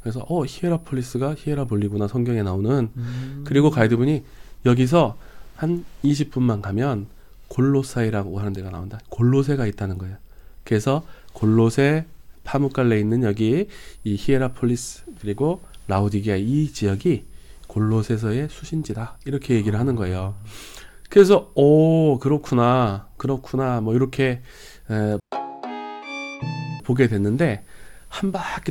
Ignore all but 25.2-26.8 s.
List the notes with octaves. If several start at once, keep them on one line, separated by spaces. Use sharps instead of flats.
C#3 F3 G#5
B3 D#4 G#4
C#4 D6
B2 D#3 E3 A5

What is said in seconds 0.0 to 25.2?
그래서 어 히에라폴리스가 히에라볼리구나 성경에 나오는. 음. 그리고 가이드분이 여기서 한 20분만 가면 골로사이라고 하는 데가 나온다. 골로세가 있다는 거예요. 그래서 골로세 파묵갈레 있는 여기 이 히에라폴리스 그리고 라우디게아 이 지역이 골로새서의 수신지다 이렇게 얘기를 하는 거예요. 그래서 오 그렇구나 그렇구나 뭐 이렇게 에,